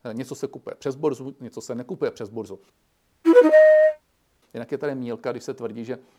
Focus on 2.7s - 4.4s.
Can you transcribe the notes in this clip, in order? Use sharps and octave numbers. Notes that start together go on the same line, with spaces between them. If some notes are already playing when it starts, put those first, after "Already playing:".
E4
B4
D#4
D#5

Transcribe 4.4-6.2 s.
Jinak je tady mílka, když se tvrdí, že